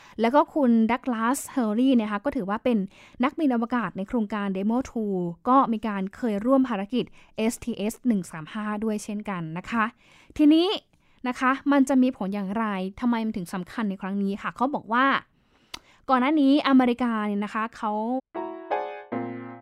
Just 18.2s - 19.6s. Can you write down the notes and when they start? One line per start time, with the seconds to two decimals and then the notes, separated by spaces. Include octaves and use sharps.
18.35 E4 F#4 A#5
18.70 G#4 C5 D5 F#5 G#5 A5
19.12 A#2 C4